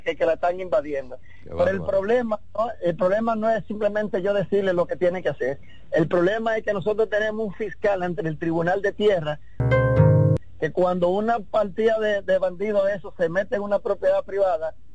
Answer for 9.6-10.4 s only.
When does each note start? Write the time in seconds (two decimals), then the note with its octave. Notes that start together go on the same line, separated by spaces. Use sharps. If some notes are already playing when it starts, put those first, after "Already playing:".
Already playing: C#2 B2
9.71 C5
9.96 G#2 D#3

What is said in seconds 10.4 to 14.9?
que cuando una partida de, de bandidos de eso se mete en una propiedad privada,